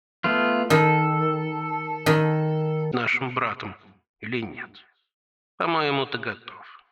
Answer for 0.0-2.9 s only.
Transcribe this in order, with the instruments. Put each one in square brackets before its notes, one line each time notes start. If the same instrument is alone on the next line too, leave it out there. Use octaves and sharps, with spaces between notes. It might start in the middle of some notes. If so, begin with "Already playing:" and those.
[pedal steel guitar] A3 B3 F4
[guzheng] D#3 [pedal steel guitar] A4
[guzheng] D#3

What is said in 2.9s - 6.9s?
нашим братом или нет. По-моему, ты готов.